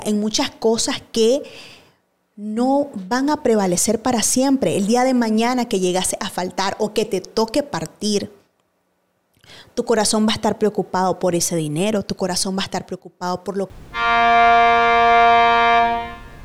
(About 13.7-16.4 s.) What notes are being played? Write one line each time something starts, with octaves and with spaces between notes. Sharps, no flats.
A#3 F4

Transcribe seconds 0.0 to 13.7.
en muchas cosas que no van a prevalecer para siempre. El día de mañana que llegase a faltar o que te toque partir, tu corazón va a estar preocupado por ese dinero, tu corazón va a estar preocupado por lo